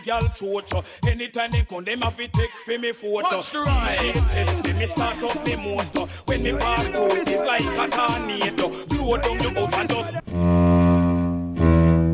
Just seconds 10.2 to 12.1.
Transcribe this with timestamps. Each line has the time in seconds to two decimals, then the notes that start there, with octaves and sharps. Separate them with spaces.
10.32 F2
11.58 E2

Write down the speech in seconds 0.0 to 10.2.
gal chocho. Anytime they come, them have to take for me photo. Watch the ride. DJ test me, me start up me motor. When me pass through, it's like a tornado. Blow down your house and just